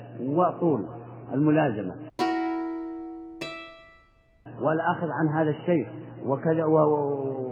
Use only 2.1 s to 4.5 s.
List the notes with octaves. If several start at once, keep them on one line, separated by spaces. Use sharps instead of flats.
E4 F#4 A#4
E5 D6